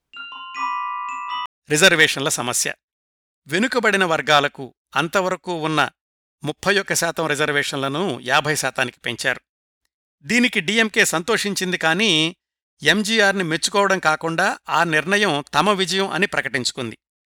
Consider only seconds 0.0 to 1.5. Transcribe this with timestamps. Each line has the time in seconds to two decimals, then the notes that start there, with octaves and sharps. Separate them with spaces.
0.13 F6 F7
0.32 C6
0.55 B5 C6 D6 B6 D#7
1.09 E7
1.28 B5 D#6 B6 F#7